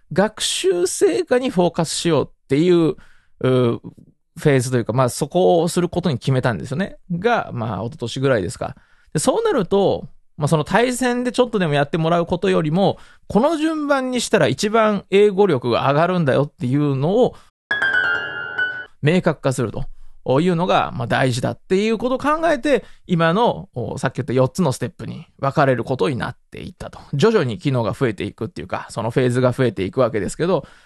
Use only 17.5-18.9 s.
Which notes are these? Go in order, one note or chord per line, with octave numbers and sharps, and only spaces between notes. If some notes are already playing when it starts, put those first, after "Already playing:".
G#6
G6
F#6
F6
F6
F#6